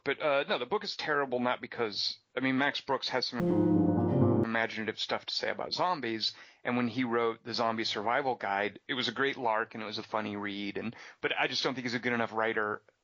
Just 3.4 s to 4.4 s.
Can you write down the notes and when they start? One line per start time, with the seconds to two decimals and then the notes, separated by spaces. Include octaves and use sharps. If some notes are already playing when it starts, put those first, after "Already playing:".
Already playing: F3
3.50 G#2
3.65 G#2
3.76 G2
3.86 G#2
3.96 A#2
4.12 C3
4.21 A#2